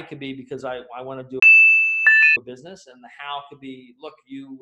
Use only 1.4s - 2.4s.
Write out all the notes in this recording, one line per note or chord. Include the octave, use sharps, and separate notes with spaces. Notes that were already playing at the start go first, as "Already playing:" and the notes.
E7
A6
D#7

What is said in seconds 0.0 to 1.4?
could be because I, I want to do